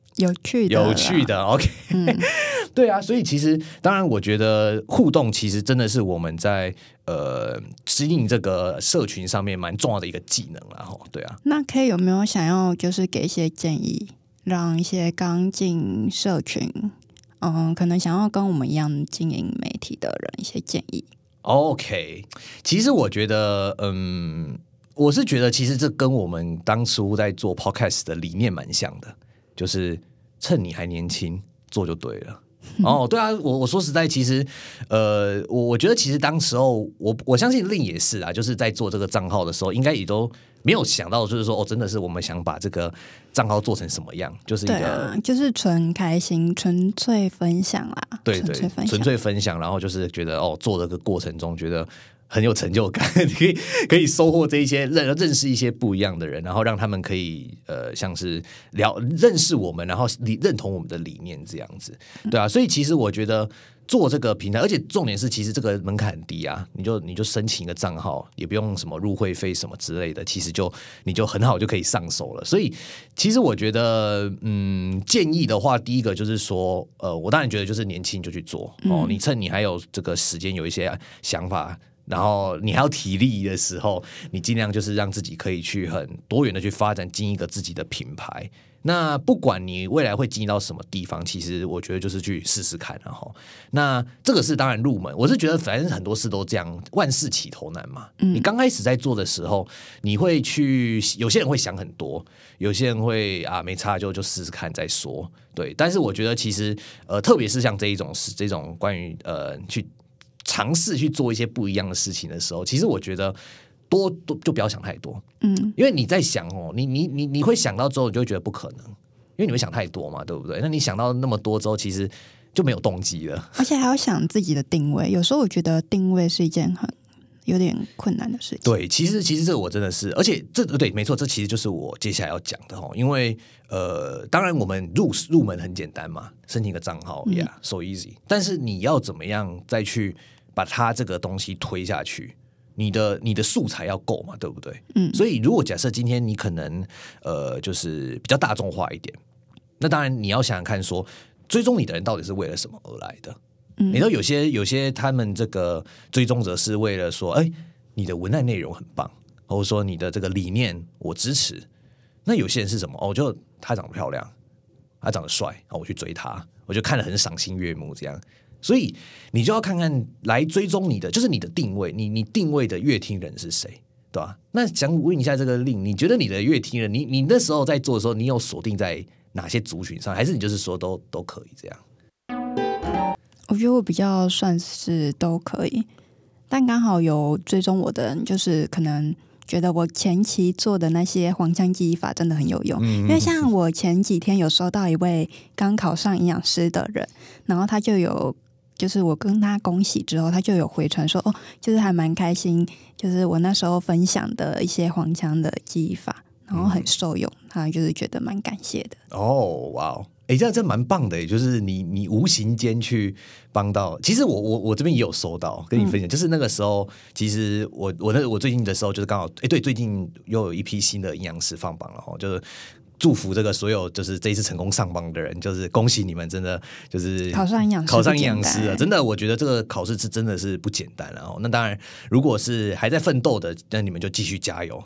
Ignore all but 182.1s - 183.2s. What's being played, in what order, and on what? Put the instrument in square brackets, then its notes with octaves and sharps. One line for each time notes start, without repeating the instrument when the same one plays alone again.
[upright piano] D#2 [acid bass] B3
[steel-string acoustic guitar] G4 A4 B4
[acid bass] D2 [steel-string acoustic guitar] C3 F3 G#3 [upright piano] E3
[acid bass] F#3 [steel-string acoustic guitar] D4 [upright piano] G5 A5 A#5